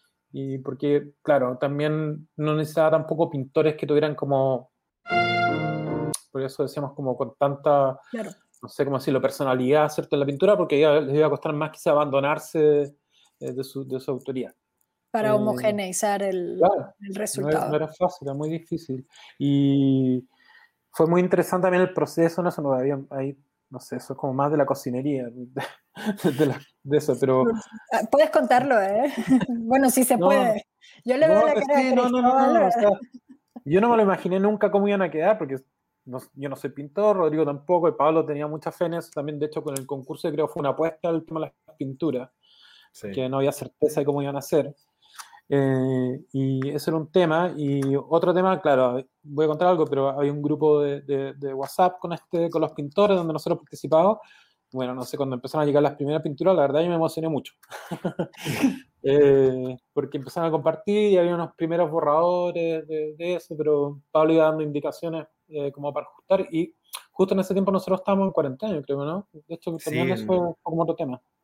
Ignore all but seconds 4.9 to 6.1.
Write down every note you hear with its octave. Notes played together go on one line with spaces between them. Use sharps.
A#2 F3 A3 F5
D#3 A3 C4 D#4
C3 D#3 A#3 D4 F4